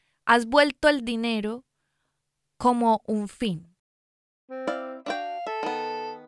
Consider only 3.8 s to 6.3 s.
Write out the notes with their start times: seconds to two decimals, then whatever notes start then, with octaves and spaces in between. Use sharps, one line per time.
4.50 C4
4.67 E4 D5 F5
5.06 D4 F#4 F5 G5
5.47 A4 E5
5.63 D#3 B3